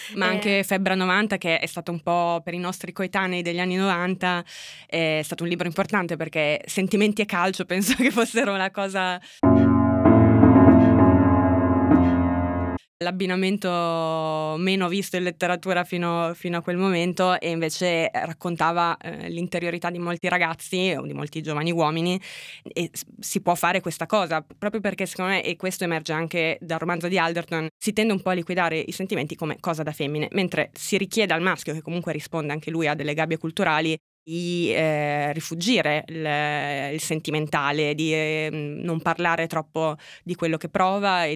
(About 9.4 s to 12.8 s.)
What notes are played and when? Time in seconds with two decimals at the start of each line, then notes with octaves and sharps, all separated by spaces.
9.43 F#2 A#2
10.05 F2 A2
10.43 F2
10.55 F#2
10.67 F2 A2
10.98 F#2
11.91 F2